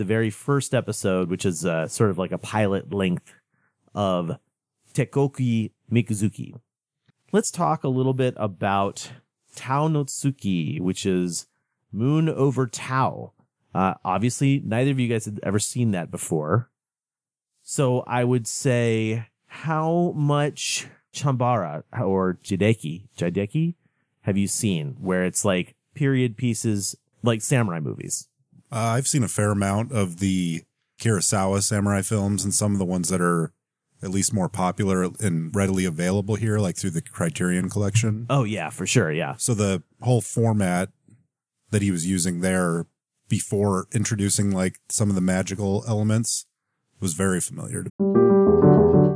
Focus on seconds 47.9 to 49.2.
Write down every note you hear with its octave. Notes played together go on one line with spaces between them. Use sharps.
G3
A#2 G4
G3
E2
D3 F#3
E2
D3 F#3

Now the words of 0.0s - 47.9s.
the very first episode, which is uh, sort of like a pilot length of Tekoki Mikazuki. Let's talk a little bit about Tao no Tsuki, which is Moon Over Tao. Uh, obviously, neither of you guys had ever seen that before. So I would say, how much Chambara or Jideki, Jideki have you seen where it's like period pieces, like samurai movies? Uh, I've seen a fair amount of the Kurosawa samurai films and some of the ones that are at least more popular and readily available here, like through the Criterion collection. Oh yeah, for sure. Yeah. So the whole format that he was using there before introducing like some of the magical elements was very familiar to